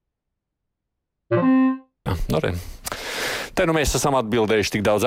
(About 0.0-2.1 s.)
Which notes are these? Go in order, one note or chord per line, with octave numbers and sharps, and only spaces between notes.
A#2
F3
C4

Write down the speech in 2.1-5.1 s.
Jā. Nu, arī. Te nu mēs esam atbildējuši tik daudz.